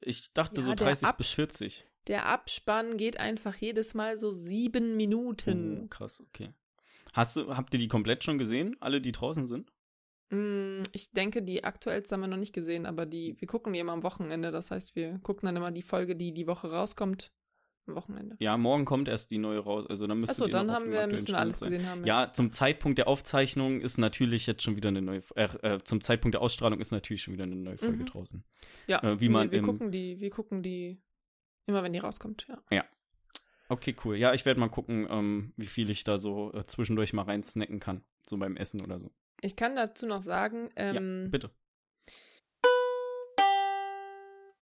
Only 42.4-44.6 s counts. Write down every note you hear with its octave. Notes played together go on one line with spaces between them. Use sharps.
B4
G4